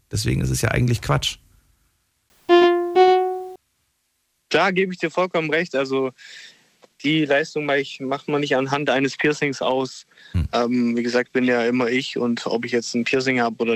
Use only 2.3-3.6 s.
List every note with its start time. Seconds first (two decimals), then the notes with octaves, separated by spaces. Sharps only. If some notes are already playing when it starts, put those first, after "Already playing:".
2.50 F4
2.96 F#4